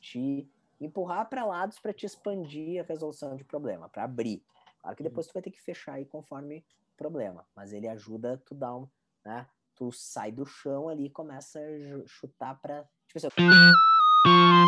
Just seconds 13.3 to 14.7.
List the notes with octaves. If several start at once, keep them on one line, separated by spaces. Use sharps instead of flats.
F3
F#3 F#6
F3
E6
D#6
F3 C#6
C6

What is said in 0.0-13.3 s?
te empurrar para lados para te expandir a resolução de problema, para abrir. Claro que depois tu vai ter que fechar aí conforme problema, mas ele ajuda tu dar um, né? Tu sai do chão ali e começa a chutar para, tipo assim,